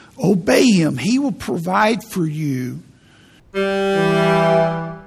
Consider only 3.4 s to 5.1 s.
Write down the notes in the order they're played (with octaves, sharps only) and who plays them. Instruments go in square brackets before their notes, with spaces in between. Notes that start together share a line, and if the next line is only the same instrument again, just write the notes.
[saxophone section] G3
[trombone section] E3